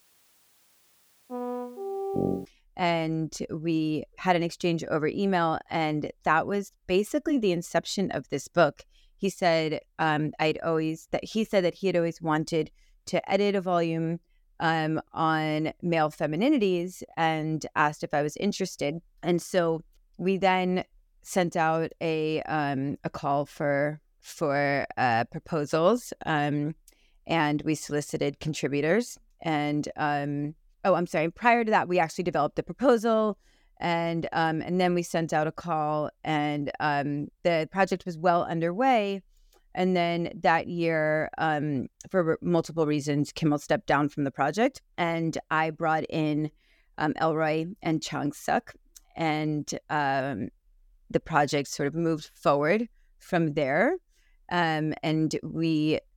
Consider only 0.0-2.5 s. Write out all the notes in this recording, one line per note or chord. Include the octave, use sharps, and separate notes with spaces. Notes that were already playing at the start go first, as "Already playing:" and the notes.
B3
G4
F#1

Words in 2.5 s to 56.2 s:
And we had an exchange over email. And that was basically the inception of this book. He said, um, I'd always, that he said that he had always wanted to edit a volume um, on male femininities and asked if I was interested. And so we then sent out a um, a call for for uh, proposals, um, and we solicited contributors. And um, oh, I'm sorry. Prior to that, we actually developed the proposal, and um, and then we sent out a call, and um, the project was well underway. And then that year, um, for multiple reasons, Kimmel stepped down from the project, and I brought in Elroy and Chong-suk and um, the project sort of moved forward from there. um, and we